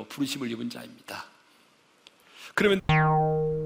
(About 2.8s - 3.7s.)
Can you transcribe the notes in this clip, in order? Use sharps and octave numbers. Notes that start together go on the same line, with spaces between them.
D#3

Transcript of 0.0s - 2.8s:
부르심을 입은 자입니다. 그러면